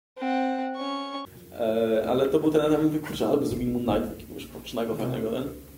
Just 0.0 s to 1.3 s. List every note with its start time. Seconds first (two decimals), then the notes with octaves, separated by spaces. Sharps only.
0.18 C4 F#5
0.77 C#4 C#6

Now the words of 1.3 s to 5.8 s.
E, ale to był ten etap, mówię, kurczę, albo zrobili Moon Knight, jakiegoś pocznego, fajnego, ten.